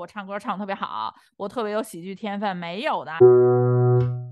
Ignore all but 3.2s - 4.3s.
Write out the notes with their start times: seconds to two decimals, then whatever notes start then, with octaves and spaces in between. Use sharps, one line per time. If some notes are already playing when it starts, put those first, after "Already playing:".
Already playing: B2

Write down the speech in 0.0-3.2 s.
我唱歌唱特别好，我特别有喜剧天分，没有的。